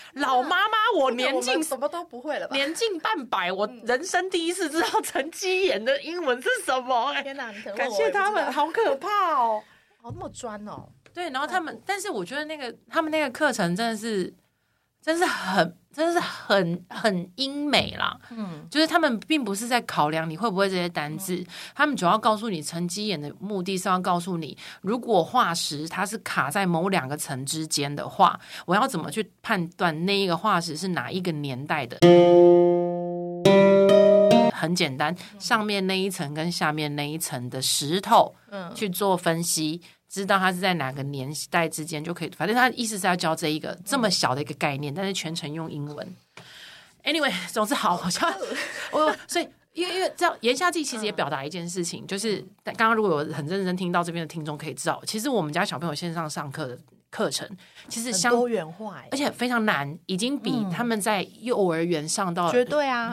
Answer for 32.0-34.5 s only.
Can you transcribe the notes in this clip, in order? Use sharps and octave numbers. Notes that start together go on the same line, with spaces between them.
F3
G3
D#5
A#3